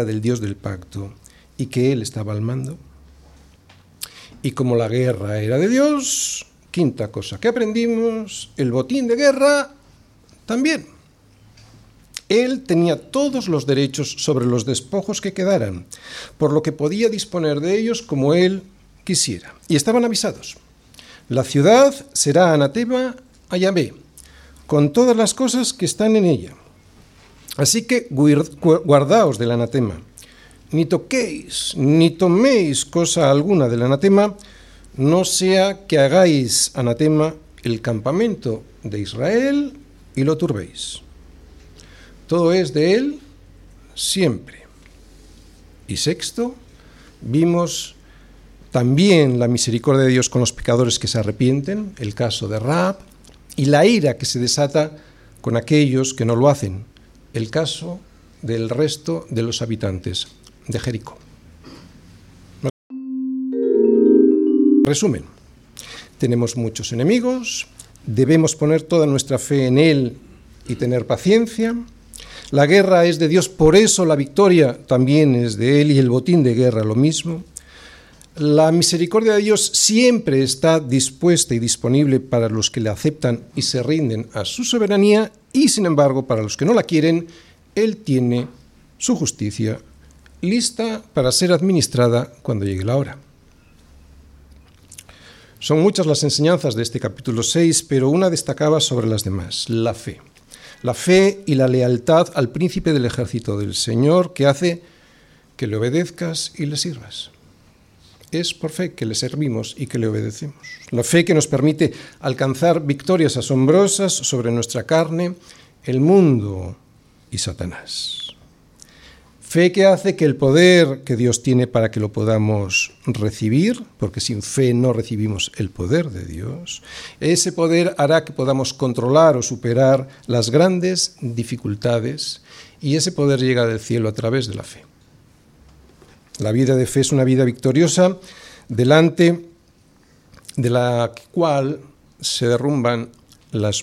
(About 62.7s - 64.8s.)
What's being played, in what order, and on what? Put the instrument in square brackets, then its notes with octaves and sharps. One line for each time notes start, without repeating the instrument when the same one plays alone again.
[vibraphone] C4
G4 A#4
F4 G#4
A#3
C4
D#4 G4
D#4 G4
D#4
C4
D4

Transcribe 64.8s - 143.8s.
resumen, tenemos muchos enemigos, debemos poner toda nuestra fe en Él y tener paciencia, la guerra es de Dios, por eso la victoria también es de Él y el botín de guerra lo mismo. La misericordia de Dios siempre está dispuesta y disponible para los que le aceptan y se rinden a su soberanía y sin embargo para los que no la quieren, Él tiene su justicia lista para ser administrada cuando llegue la hora. Son muchas las enseñanzas de este capítulo 6, pero una destacaba sobre las demás, la fe la fe y la lealtad al príncipe del ejército del Señor que hace que le obedezcas y le sirvas. Es por fe que le servimos y que le obedecemos. La fe que nos permite alcanzar victorias asombrosas sobre nuestra carne, el mundo y Satanás. Fe que hace que el poder que Dios tiene para que lo podamos recibir, porque sin fe no recibimos el poder de Dios, ese poder hará que podamos controlar o superar las grandes dificultades y ese poder llega del cielo a través de la fe. La vida de fe es una vida victoriosa delante de la cual se derrumban las